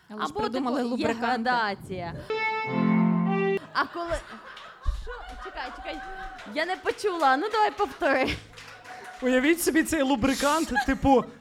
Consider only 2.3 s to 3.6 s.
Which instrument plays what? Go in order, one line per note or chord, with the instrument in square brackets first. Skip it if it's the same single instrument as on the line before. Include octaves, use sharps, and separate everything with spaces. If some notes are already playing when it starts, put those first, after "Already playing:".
Already playing: [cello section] A4
C3 F3 A3
G4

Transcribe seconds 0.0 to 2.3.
Але ж Або придумали типу, є лубриканти. градація.